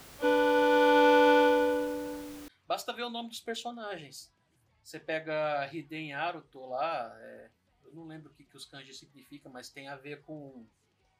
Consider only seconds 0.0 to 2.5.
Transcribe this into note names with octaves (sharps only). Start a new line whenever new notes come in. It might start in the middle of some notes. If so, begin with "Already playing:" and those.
D4 B4